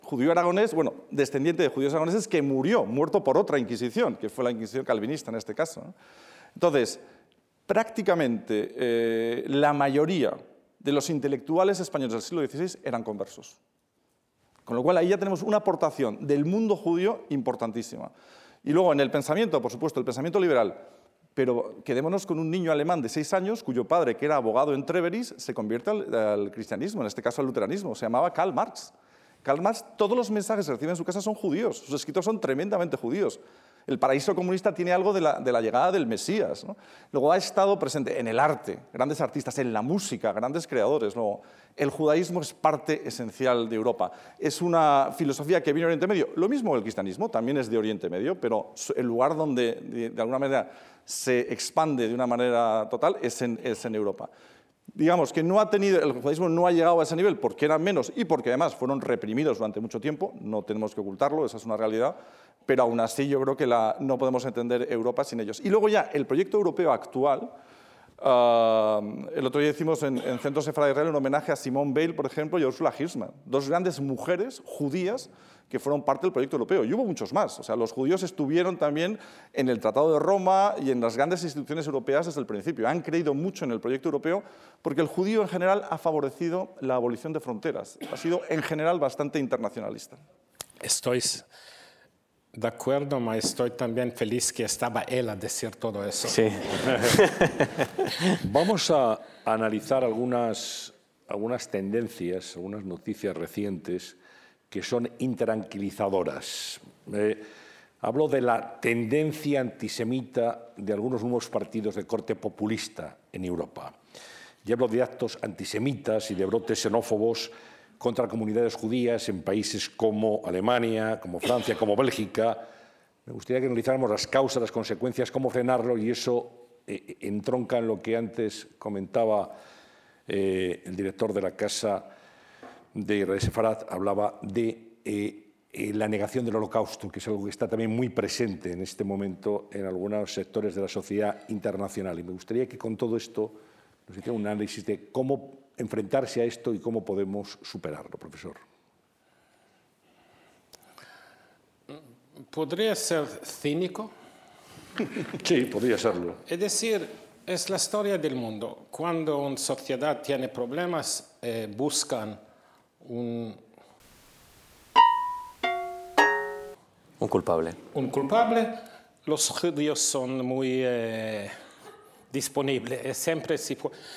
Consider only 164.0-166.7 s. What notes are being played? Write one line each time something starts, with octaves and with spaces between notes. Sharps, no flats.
A#5 B5
F#4 F5
F#3 G#4 A#5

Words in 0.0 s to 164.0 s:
judío aragonés, bueno, descendiente de judíos aragoneses que murió, muerto por otra Inquisición, que fue la Inquisición calvinista en este caso. Entonces, prácticamente eh, la mayoría de los intelectuales españoles del siglo XVI eran conversos. Con lo cual ahí ya tenemos una aportación del mundo judío importantísima. Y luego en el pensamiento, por supuesto, el pensamiento liberal, pero quedémonos con un niño alemán de seis años cuyo padre, que era abogado en Treveris, se convierte al cristianismo, en este caso al luteranismo, se llamaba Karl Marx. Karl Marx, todos los mensajes que recibe en su casa son judíos, sus escritos son tremendamente judíos. El paraíso comunista tiene algo de la, de la llegada del Mesías. ¿no? Luego ha estado presente en el arte, grandes artistas, en la música, grandes creadores. El judaísmo es parte esencial de Europa. Es una filosofía que viene de Oriente Medio. Lo mismo el cristianismo, también es de Oriente Medio, pero el lugar donde de, de alguna manera se expande de una manera total es en, es en Europa digamos que no ha tenido, el judaísmo no ha llegado a ese nivel porque eran menos y porque además fueron reprimidos durante mucho tiempo, no tenemos que ocultarlo, esa es una realidad, pero aún así yo creo que la, no podemos entender Europa sin ellos. Y luego ya el proyecto europeo actual, uh, el otro día hicimos en, en Centro Sefra de Israel un homenaje a Simone Weil, por ejemplo, y a Ursula Hirschman, dos grandes mujeres judías que fueron parte del proyecto europeo. Y hubo muchos más. O sea, los judíos estuvieron también en el Tratado de Roma y en las grandes instituciones europeas desde el principio. Han creído mucho en el proyecto europeo porque el judío en general ha favorecido la abolición de fronteras. Ha sido en general bastante internacionalista. Estoy de acuerdo, pero estoy también feliz que estaba él a decir todo eso. Sí. Vamos a analizar algunas, algunas tendencias, algunas noticias recientes que son intranquilizadoras. Eh, hablo de la tendencia antisemita de algunos nuevos partidos de corte populista en Europa. Y hablo de actos antisemitas y de brotes xenófobos contra comunidades judías en países como Alemania, como Francia, como Bélgica. Me gustaría que analizáramos las causas, las consecuencias, cómo frenarlo y eso eh, entronca en lo que antes comentaba eh, el director de la Casa de Israel Sefarad hablaba de eh, la negación del holocausto, que es algo que está también muy presente en este momento en algunos sectores de la sociedad internacional. Y me gustaría que con todo esto nos hiciera un análisis de cómo enfrentarse a esto y cómo podemos superarlo, profesor. ¿Podría ser cínico? Sí, podría serlo. Es decir, es la historia del mundo. Cuando una sociedad tiene problemas, eh, buscan un,